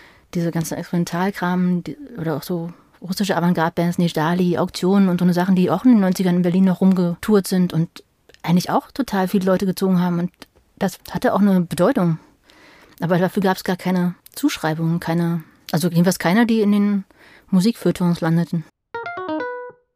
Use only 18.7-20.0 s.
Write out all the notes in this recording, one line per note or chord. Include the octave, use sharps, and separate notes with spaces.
A#4
F5
F#4
D#4
B4